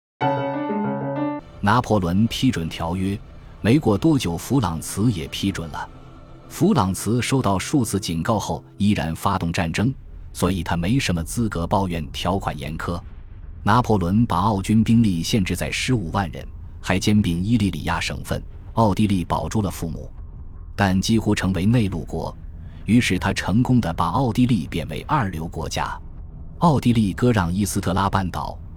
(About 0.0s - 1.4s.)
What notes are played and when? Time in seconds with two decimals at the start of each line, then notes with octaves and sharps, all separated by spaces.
0.21 C#3 F#5 A5
0.37 C#3
0.53 D4
0.69 G#3
0.84 C#3
1.01 C#3
1.16 D4